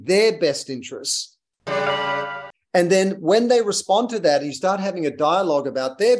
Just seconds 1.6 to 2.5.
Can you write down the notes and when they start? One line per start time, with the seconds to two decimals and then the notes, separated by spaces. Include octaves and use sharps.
1.67 C#3 G3 D4
1.87 F5 B5